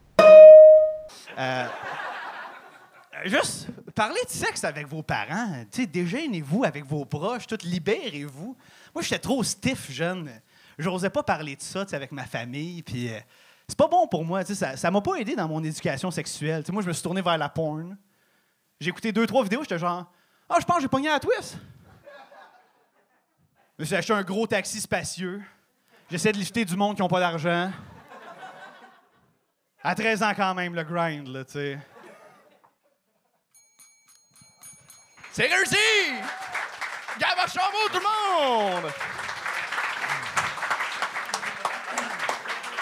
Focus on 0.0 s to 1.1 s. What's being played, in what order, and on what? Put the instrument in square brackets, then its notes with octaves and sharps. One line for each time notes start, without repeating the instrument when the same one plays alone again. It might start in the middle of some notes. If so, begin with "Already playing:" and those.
[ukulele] D#5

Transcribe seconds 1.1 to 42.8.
euh, juste parlez de sexe avec vos parents. Tu sais, déjeunez-vous avec vos proches, tout libérez-vous. Moi, j'étais trop stiff jeune. J'osais pas parler de ça avec ma famille. Puis euh, c'est pas bon pour moi. Ça, ça m'a pas aidé dans mon éducation sexuelle. Moi, je me suis tourné vers la porn. J'ai écouté deux, trois vidéos, j'étais genre Ah, je pense que j'ai pogné à la twist. Je me suis acheté un gros taxi spacieux. J'essaie de lifter du monde qui n'ont pas d'argent. À 13 ans quand même, le grind, là, tu sais. C'est réussi! Gab Archambault, tout le monde!